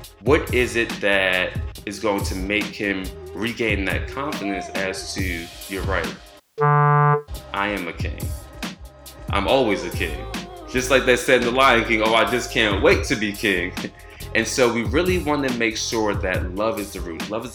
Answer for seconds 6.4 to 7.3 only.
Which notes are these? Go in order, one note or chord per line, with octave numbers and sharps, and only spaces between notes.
D3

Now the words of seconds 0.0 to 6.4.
what is it that is going to make him regain that confidence as to you're right,